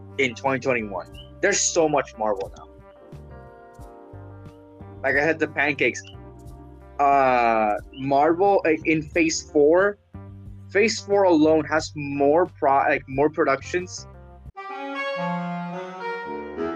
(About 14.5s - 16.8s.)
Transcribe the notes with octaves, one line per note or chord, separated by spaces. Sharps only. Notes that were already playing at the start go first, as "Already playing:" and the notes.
G4
C#4
C#5
F3
F#3
A#4
D2
E2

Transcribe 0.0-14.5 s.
in 2021. There's so much Marvel now. Like I had the pancakes uh Marvel in Phase Four, Phase Four alone has more pro like more productions